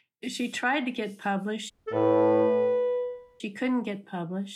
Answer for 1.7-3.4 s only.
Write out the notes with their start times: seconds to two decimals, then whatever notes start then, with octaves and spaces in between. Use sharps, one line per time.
1.87 A4
1.93 A2 B4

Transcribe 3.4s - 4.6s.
She couldn't get published.